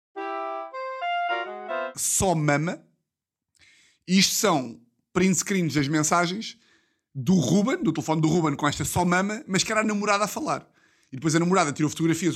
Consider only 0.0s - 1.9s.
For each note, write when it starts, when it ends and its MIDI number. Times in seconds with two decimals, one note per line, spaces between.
0.16 0.66 64
0.16 0.66 67
0.73 0.97 72
1.01 1.28 77
1.29 1.40 65
1.29 1.40 66
1.29 1.40 70
1.29 1.40 74
1.29 1.40 77
1.45 1.68 56
1.45 1.68 66
1.68 1.86 59
1.68 1.86 60
1.68 1.86 65
1.68 1.86 72
1.68 1.86 76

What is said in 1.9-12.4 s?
Só Mama. Isto são print screens das mensagens do Ruben, do telefone do Ruben com esta só mama, mas que era a namorada a falar. E depois a namorada tirou fotografias